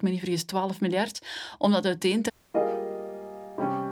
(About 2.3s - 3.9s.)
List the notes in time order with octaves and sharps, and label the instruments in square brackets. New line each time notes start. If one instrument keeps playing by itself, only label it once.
[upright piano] G3 A#3 F4 G#4 D#5
C3 G3 C#4